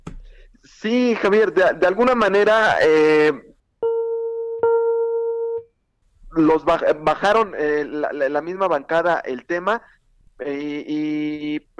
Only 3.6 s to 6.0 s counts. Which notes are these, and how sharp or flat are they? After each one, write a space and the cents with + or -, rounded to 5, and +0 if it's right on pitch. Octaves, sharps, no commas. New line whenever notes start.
A#4 -30
A#4 -20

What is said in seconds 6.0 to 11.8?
los baj bajaron eh, la, misma bancada el tema, eh, y,